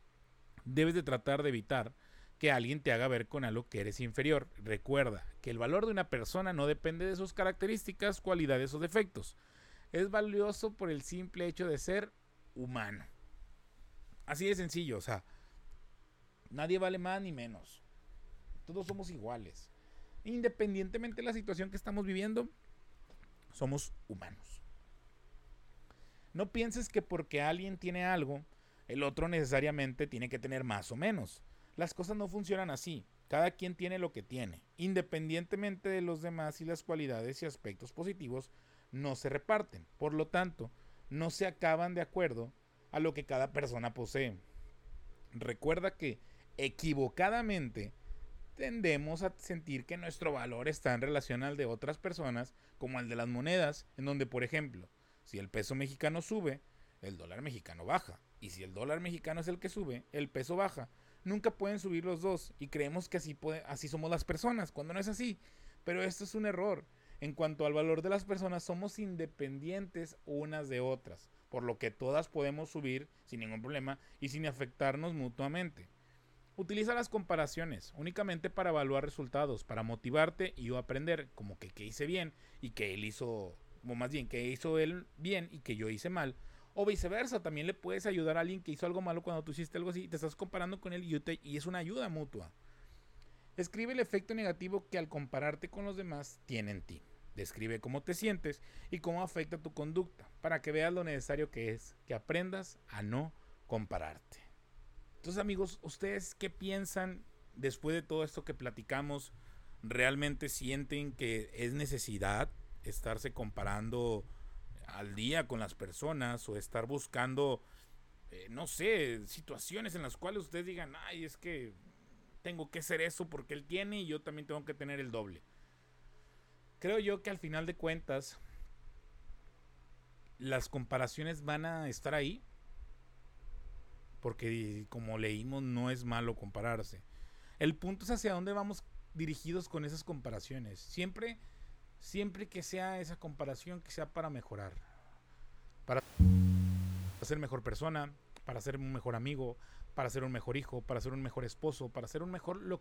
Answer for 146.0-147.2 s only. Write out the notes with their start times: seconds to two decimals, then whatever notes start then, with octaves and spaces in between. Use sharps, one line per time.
146.20 F#2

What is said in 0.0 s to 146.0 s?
Debes de tratar de evitar que alguien te haga ver con algo que eres inferior. Recuerda que el valor de una persona no depende de sus características, cualidades o defectos. Es valioso por el simple hecho de ser humano. Así de sencillo, o sea, nadie vale más ni menos. Todos somos iguales. Independientemente de la situación que estamos viviendo, somos humanos. No pienses que porque alguien tiene algo, el otro necesariamente tiene que tener más o menos. Las cosas no funcionan así. Cada quien tiene lo que tiene. Independientemente de los demás y las cualidades y aspectos positivos, no se reparten. Por lo tanto, no se acaban de acuerdo a lo que cada persona posee. Recuerda que equivocadamente tendemos a sentir que nuestro valor está en relación al de otras personas, como el de las monedas, en donde, por ejemplo, si el peso mexicano sube, el dólar mexicano baja. Y si el dólar mexicano es el que sube, el peso baja nunca pueden subir los dos y creemos que así, puede, así somos las personas, cuando no es así. Pero esto es un error. En cuanto al valor de las personas, somos independientes unas de otras, por lo que todas podemos subir sin ningún problema y sin afectarnos mutuamente. Utiliza las comparaciones únicamente para evaluar resultados, para motivarte y o aprender como que, que hice bien y que él hizo, o más bien que hizo él bien y que yo hice mal, o viceversa, también le puedes ayudar a alguien que hizo algo malo cuando tú hiciste algo así y te estás comparando con él y es una ayuda mutua. Escribe el efecto negativo que al compararte con los demás tiene en ti. Describe cómo te sientes y cómo afecta tu conducta para que veas lo necesario que es que aprendas a no compararte. Entonces amigos, ¿ustedes qué piensan después de todo esto que platicamos? ¿Realmente sienten que es necesidad estarse comparando al día con las personas o estar buscando, eh, no sé, situaciones en las cuales ustedes digan, ay, es que tengo que hacer eso porque él tiene y yo también tengo que tener el doble. Creo yo que al final de cuentas, las comparaciones van a estar ahí. porque como leímos no es malo compararse. El punto es hacia dónde vamos dirigidos con esas comparaciones. Siempre, siempre que sea esa comparación que sea para mejorar, para